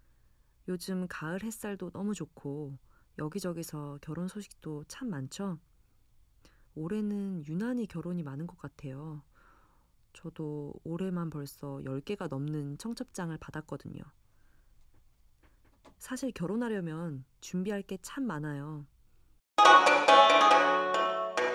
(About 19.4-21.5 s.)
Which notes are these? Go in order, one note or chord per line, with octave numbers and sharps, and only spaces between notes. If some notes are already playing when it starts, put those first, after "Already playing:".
G#4
D3 F#3 F#4
D3 D4
A3 C#4
D3 D4
G#4
D3 F#3 F#4
A3
B2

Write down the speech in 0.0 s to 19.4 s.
요즘 가을 햇살도 너무 좋고 여기저기서 결혼 소식도 참 많죠. 올해는 유난히 결혼이 많은 것 같아요. 저도 올해만 벌써 10개가 넘는 청첩장을 받았거든요. 사실 결혼하려면 준비할 게참 많아요.